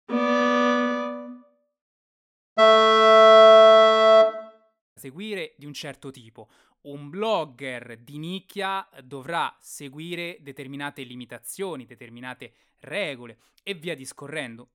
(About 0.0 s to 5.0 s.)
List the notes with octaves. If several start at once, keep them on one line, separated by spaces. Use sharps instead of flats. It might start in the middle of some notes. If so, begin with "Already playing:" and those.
B3 D5
A3 E5